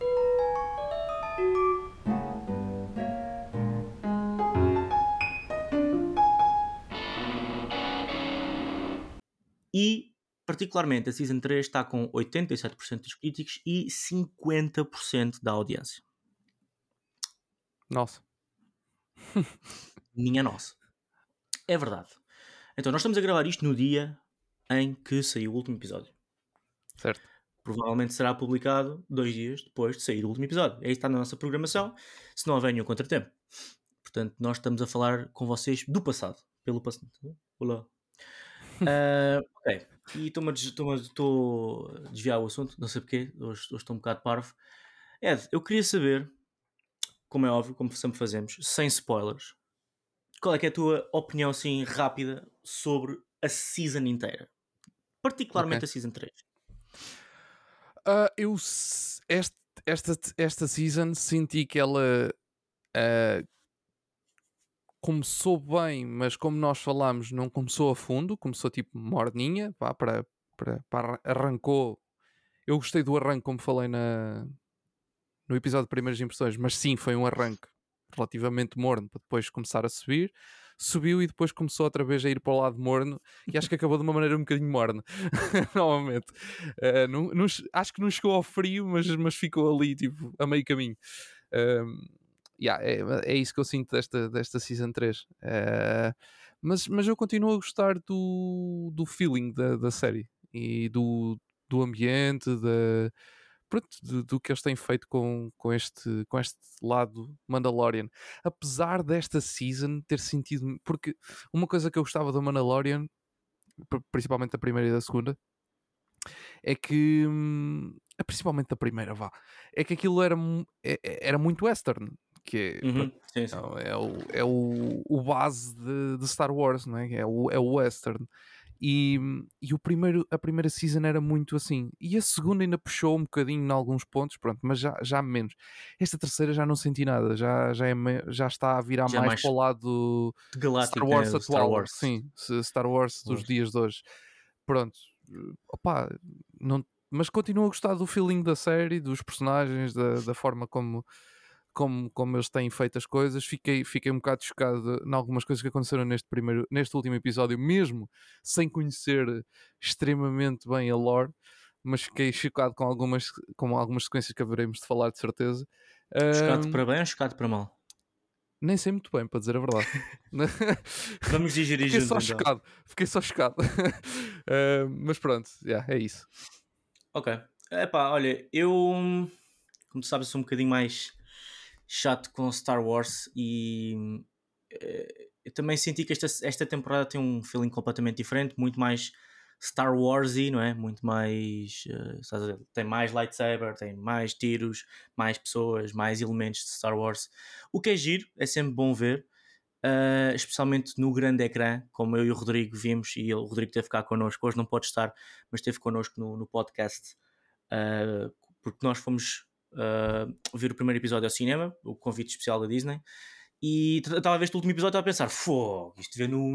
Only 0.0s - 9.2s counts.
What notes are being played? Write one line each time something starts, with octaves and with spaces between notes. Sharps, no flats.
B4
A#5
G#5
C#6
D5
E5
D#6
A5
F#4
D6
C#3 A3 A#3 E4 G#4 F#5
G2 G3 B3
A#3 C#5 E5
A#2 D3 G#3
G#3
G#4
F#2
A5
G#5
D#7
D#5
D4
F3
G#5
G#5
G2 A4
A#2 B3 E4
C#4 A#4 B4 D5 F#5 G#5
G2 G3 C#4 D#4 A4 C#5